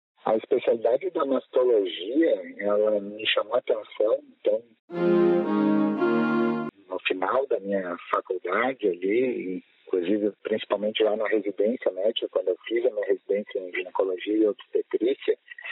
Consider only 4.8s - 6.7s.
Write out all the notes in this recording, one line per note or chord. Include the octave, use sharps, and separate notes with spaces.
F3 G#3 C4 F4
D#3 G#3 C#4 D#4
D#3 A#3 C#4 F4